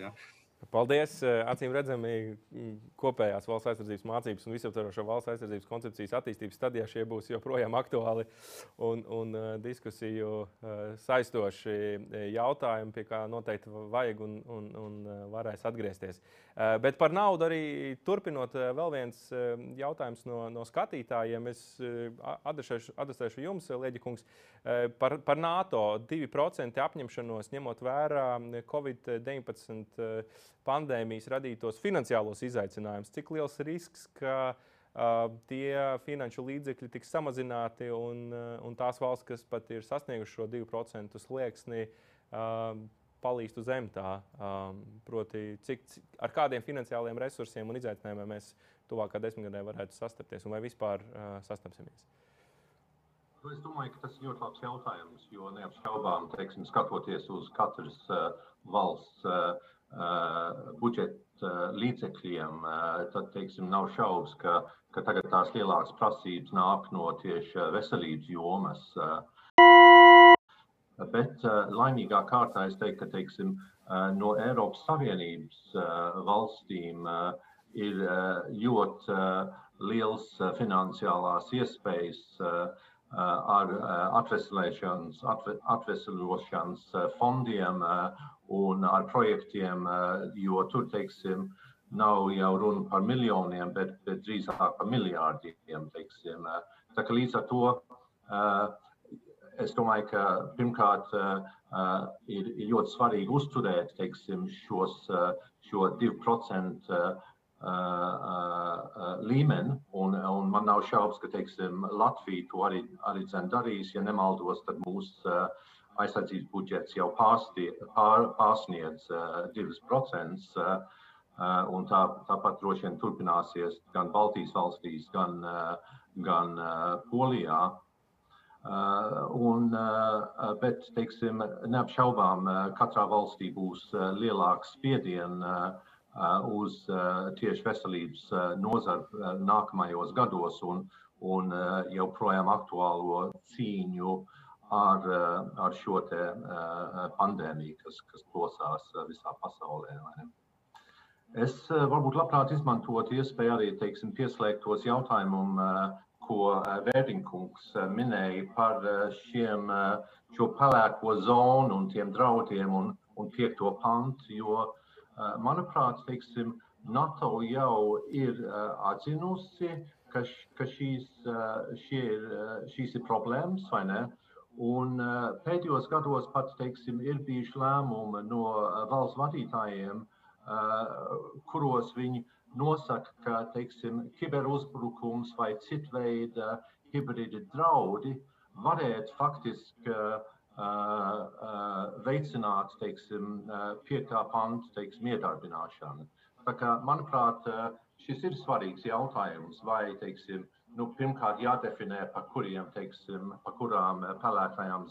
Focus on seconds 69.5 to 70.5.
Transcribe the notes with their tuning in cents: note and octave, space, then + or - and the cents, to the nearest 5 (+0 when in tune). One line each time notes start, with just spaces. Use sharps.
F4 +0 F5 +0 B5 -15